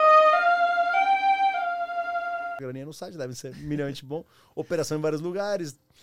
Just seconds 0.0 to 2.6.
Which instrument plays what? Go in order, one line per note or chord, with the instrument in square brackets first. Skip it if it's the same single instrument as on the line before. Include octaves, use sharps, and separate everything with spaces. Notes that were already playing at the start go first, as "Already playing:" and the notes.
Already playing: [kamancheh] D#5
F5
G5
F5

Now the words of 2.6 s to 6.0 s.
graninha no site, deve ser milhões bom. Operação em vários lugares.